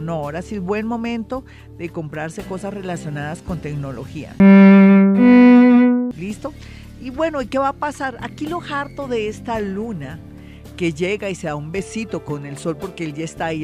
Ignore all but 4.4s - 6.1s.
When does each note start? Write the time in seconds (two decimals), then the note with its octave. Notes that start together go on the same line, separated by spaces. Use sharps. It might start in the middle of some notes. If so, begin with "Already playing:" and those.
Already playing: G3
5.17 B3